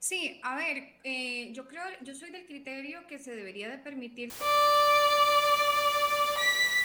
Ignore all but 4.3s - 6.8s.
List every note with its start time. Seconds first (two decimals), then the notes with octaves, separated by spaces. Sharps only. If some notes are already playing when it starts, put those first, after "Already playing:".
4.43 D5
6.38 B6